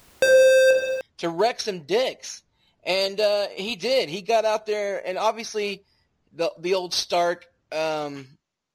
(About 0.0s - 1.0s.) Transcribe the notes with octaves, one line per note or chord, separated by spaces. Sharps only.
C5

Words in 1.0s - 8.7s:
to wreck some dicks, and uh, he did. He got out there, and obviously the the old Stark um,